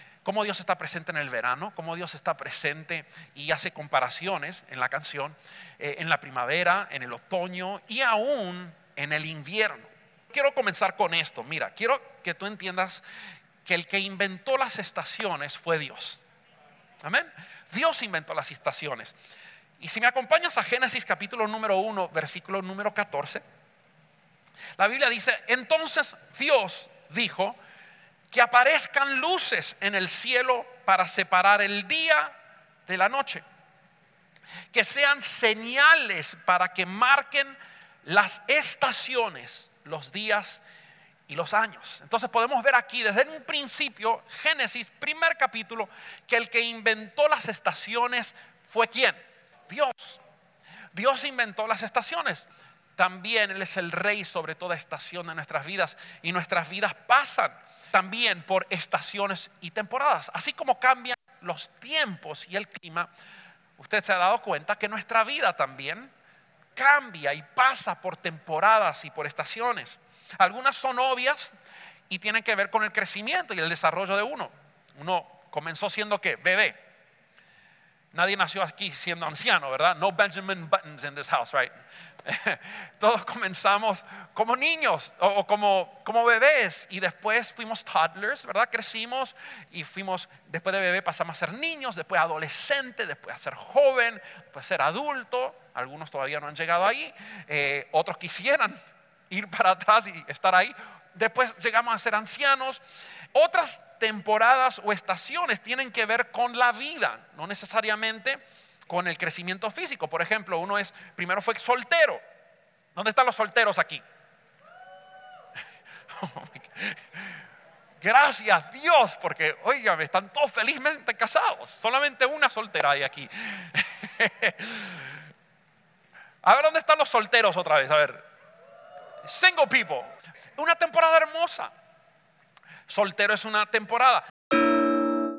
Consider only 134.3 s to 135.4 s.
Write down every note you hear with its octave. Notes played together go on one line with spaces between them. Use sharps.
A#3 D4 E4 C#5 E6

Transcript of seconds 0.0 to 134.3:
Cómo Dios está presente en el verano, cómo Dios está presente y hace comparaciones en la canción, eh, en la primavera, en el otoño y aún en el invierno. Quiero comenzar con esto. Mira, quiero que tú entiendas que el que inventó las estaciones fue Dios. Amén. Dios inventó las estaciones. Y si me acompañas a Génesis capítulo número 1, versículo número 14, la Biblia dice, entonces Dios dijo que aparezcan luces en el cielo para separar el día de la noche, que sean señales para que marquen las estaciones, los días y los años. Entonces podemos ver aquí desde un principio, Génesis, primer capítulo, que el que inventó las estaciones fue quién? Dios. Dios inventó las estaciones. También Él es el rey sobre toda estación de nuestras vidas y nuestras vidas pasan también por estaciones y temporadas. Así como cambian los tiempos y el clima, usted se ha dado cuenta que nuestra vida también cambia y pasa por temporadas y por estaciones. Algunas son obvias y tienen que ver con el crecimiento y el desarrollo de uno. Uno comenzó siendo que bebé, Nadie nació aquí siendo anciano, ¿verdad? No Benjamin Buttons in this house, right? Todos comenzamos como niños o, como, como bebés y después fuimos toddlers, ¿verdad? Crecimos y fuimos, después de bebé pasamos a ser niños, después adolescente, después a ser joven, después a ser adulto. Algunos todavía no han llegado ahí, eh, otros quisieran ir para atrás y estar ahí. Después llegamos a ser ancianos otras temporadas o estaciones tienen que ver con la vida, no necesariamente con el crecimiento físico. Por ejemplo, uno es, primero fue soltero. ¿Dónde están los solteros aquí? Gracias Dios, porque, oigan, están todos felizmente casados. Solamente una soltera hay aquí. A ver, ¿dónde están los solteros otra vez? A ver. Single people. Una temporada hermosa. Soltero es una temporada.